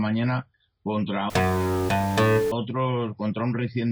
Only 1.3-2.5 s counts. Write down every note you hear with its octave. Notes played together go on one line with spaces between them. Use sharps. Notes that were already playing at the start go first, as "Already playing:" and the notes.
F#2
G2
A2